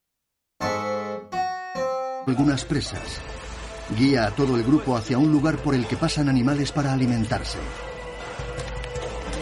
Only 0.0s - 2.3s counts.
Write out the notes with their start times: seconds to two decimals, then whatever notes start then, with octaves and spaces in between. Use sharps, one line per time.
0.61 G#2 A4 C5 C6 C#6
1.32 F#4
1.75 C4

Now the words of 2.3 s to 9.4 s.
algunas presas. Guía a todo el grupo hacia un lugar por el que pasan animales para alimentarse.